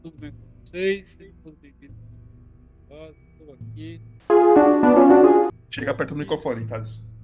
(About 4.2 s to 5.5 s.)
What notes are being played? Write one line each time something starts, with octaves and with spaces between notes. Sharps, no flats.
F4 G#4
D4 F#4
B3 D4
C#4 F4
D4 F#4
F4 G#4